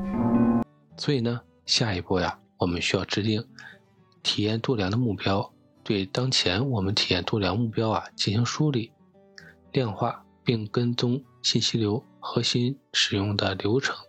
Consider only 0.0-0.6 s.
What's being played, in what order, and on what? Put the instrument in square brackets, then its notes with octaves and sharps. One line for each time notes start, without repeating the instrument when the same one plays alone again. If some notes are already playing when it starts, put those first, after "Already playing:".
Already playing: [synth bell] G3
[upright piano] B2 [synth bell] A#3
[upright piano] A#2
[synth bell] C#4